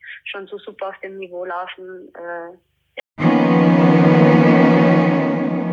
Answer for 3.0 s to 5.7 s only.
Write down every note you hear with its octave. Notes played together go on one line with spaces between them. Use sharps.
D#3 F3 A#3 B3 C#4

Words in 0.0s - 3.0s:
schon so super auf dem Niveau laufen, äh,